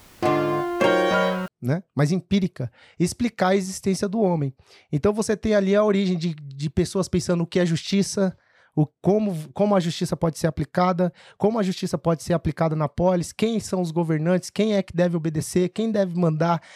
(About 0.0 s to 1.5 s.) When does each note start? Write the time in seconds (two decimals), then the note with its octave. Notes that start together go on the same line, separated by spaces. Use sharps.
0.23 G#2 D3 F4 F#5 C6
0.81 F#3 D#4 A#4 C5 C#5 G5 A#5 G6
1.11 F#3 D#5 B5 F6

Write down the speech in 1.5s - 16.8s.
né? mais empírica, explicar a existência do homem. Então você tem ali a origem de, de pessoas pensando o que é justiça, o como, como a justiça pode ser aplicada, como a justiça pode ser aplicada na polis, quem são os governantes, quem é que deve obedecer, quem deve mandar.